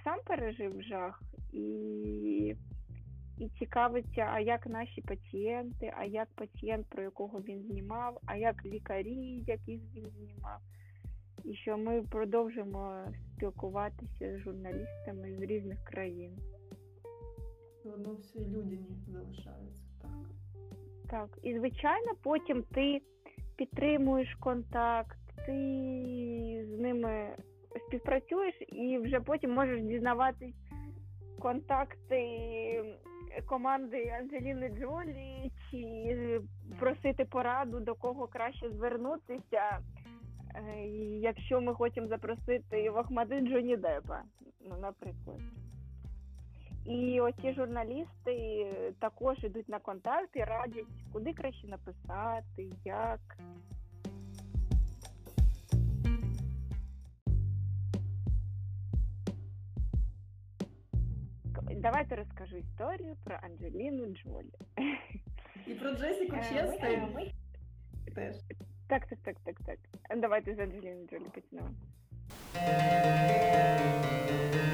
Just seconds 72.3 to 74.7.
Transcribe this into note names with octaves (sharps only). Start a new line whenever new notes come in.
F3
D#3
F3
D#3
D#3
F3
A3
F3
D#3
D3
C3
D3
D#3